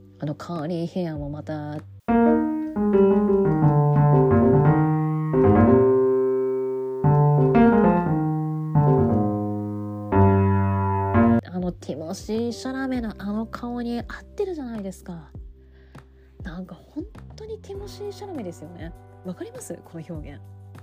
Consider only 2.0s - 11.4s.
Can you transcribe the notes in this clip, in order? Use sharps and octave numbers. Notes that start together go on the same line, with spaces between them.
A#3
D#4
G#3
G3
G#3
G3
D#3
D3
D3
C3
A#2
C3
D3
D#3
C3
G#2
A#2
C3
D3
C3
A#3
A#3
G#3
F3
D#3
D3
C3
A#2
G#2
G2
A#2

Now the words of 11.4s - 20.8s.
のティモシー・シャラメのあの顔に合ってるじゃないですか。なんか本当にティモシー・シャラメですよね。わかります？この表現。